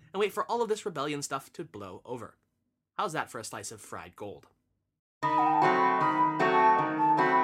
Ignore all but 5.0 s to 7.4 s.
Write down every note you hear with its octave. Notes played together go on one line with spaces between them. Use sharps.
D#3 B5
F#5
G5
A5
F#3 A3 C4 F#4 B5
D#3 B5
F#3 A3 C4 F#4
A5
D#3
A5
F#3 A3 C4 F#4 B5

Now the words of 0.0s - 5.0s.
and wait for all of this rebellion stuff to blow over. How's that for a slice of fried gold?